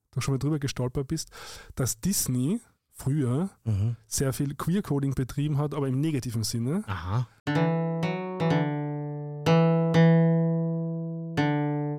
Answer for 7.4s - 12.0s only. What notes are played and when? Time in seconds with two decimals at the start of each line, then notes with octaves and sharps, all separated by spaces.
7.47 D3
7.55 E3
8.03 F#3
8.40 E3
8.50 D3
9.46 E3
9.94 E3
11.37 D3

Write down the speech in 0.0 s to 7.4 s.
da schon mal drüber gestolpert bist, dass Disney früher sehr viel Queer-Coding betrieben hat, aber im negativen Sinne, Aha.